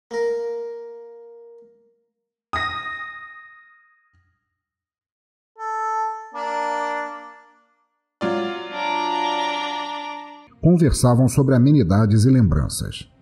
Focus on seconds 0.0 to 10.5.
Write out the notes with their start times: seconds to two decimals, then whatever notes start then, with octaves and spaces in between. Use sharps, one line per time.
0.11 A#3 A#4
2.53 D#6 A#6
5.58 A4
6.34 A#3 D4
8.21 F#3 F4 D5
8.72 D4 A#5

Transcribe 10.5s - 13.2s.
conversavam sobre amenidades e lembranças.